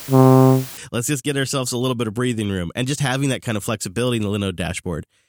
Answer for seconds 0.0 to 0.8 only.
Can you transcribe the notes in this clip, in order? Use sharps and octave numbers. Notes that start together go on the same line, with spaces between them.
C3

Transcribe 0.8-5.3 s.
Let's just get ourselves a little bit of breathing room. And just having that kind of flexibility in the Linode dashboard